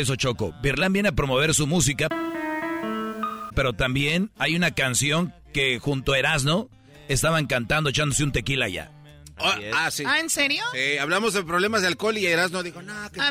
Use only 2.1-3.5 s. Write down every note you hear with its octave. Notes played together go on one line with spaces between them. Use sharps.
E4
D#4
E4
A3
D#6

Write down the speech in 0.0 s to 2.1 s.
eso, Choco. Birlán viene a promover su música,